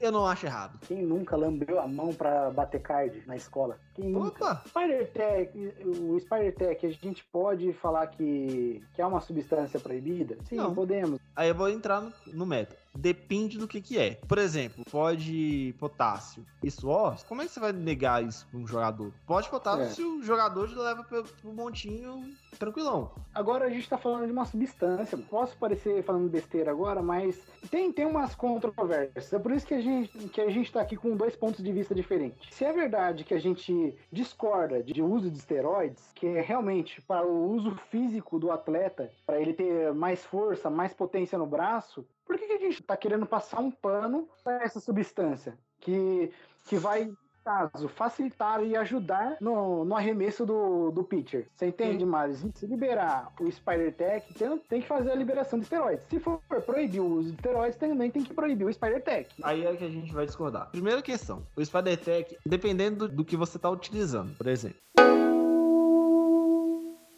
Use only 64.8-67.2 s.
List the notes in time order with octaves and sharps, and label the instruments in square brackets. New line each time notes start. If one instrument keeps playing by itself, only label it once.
[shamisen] B3 C#4 G#4 [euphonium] E4